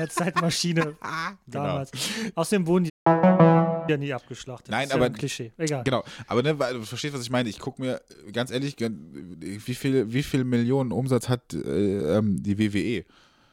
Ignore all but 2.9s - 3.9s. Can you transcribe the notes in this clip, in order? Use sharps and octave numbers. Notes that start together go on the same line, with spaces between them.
E3
F#3
E3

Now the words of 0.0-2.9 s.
der Zeitmaschine damals. Genau. Außerdem wurden die